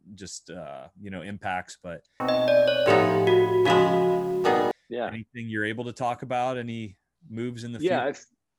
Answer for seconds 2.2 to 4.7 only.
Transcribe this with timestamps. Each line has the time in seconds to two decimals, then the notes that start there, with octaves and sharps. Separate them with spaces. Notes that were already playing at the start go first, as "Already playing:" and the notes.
Already playing: B2 G#3 C4 D#4 F#4
2.29 D#5
2.48 D5
2.68 C#5
2.86 A2 F3 G#3 B3 D#4 G4
3.27 F#4
3.65 C#3 F3 G#3 F#4
4.44 A#2 G3 B3 D#4 G#4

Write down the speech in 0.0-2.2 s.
just uh you know impacts but